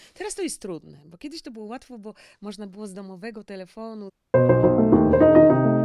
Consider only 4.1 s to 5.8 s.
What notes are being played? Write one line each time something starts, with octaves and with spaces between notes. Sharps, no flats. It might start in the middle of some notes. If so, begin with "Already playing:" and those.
B2 C5
B1 C5
B1 C5
A3
D#2
E1
C5
E1 D#4 D#5
D#3 D#4 D#5
C3 D#4 D#5
A3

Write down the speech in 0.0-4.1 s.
Teraz to jest trudne, bo kiedyś to było łatwo, bo można było z domowego telefonu